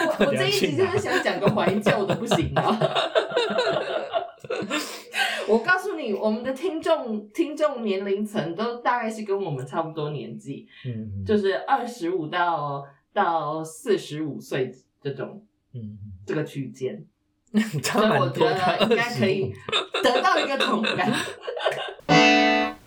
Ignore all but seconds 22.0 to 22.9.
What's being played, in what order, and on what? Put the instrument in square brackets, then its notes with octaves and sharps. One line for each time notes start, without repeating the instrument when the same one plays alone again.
[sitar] A3 B3 D4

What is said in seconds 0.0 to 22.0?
我我这一集就是想讲个怀旧的，不行吗？我告诉你，我们的听众听众年龄层都大概是跟我们差不多年纪，嗯，就是二十五到到四十五岁这种嗯，这个区间，嗯差所以我觉蛮多的，得应该可以得到一个同感。